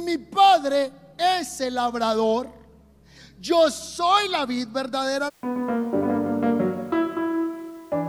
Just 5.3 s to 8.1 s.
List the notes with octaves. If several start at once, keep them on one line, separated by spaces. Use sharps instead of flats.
B3
B3
A#3
G2 D3 G3
B3
A#3
A#3
A#3
F#3
E4
E4
E3 D4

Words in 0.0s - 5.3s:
mi padre es el labrador. Yo soy la vid verdadera,